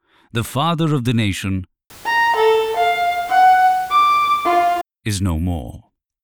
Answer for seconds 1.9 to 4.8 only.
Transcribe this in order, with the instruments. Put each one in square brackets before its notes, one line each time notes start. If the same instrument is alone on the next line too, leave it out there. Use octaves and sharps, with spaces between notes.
[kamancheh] A#5
A4
F5
F#5
D6
F4